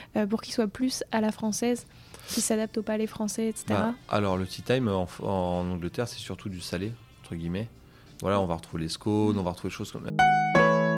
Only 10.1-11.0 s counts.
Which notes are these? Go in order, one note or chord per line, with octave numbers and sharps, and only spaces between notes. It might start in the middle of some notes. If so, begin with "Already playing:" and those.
Already playing: D#3 G#3
F#5
E3 A3 E4 B4 C#5